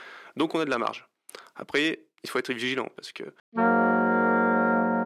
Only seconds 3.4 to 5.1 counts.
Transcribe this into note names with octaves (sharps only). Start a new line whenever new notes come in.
G#2 F#3 A#3